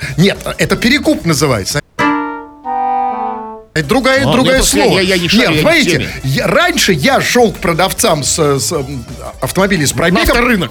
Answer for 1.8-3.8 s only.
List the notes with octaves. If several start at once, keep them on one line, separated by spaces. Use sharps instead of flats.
D4 E4 A#4
B3 G5 A#5
A3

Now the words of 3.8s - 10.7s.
Это другое, А, другое нет, слово. я- я не шарю, я не нет, в смотрите, я- раньше я шел к продавцам с, с, автомобилей с пробегом. авторынок.